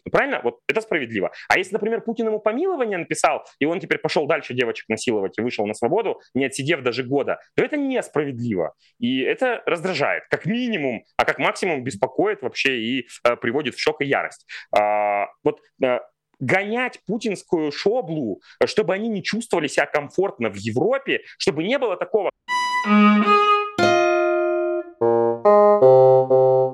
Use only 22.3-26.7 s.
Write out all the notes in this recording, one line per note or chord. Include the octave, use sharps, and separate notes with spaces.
B5
G#3
G#4
F4 D#5
A#2
G#3
C3
C3